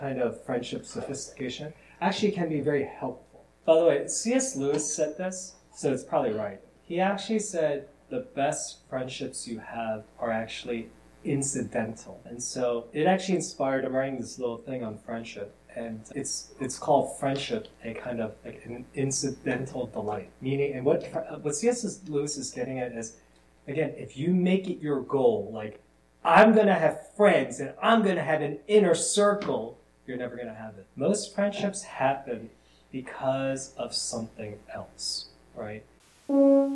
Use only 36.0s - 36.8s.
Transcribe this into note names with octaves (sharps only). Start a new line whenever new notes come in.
C#4